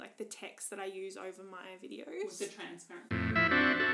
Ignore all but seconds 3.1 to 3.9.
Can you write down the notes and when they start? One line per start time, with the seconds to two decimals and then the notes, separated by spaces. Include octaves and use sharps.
3.11 F2 A2
3.36 F3 E4 E5
3.51 C4 D4 F#4
3.80 F#4 A4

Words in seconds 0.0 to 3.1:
like the text that I use over my videos. With the transparent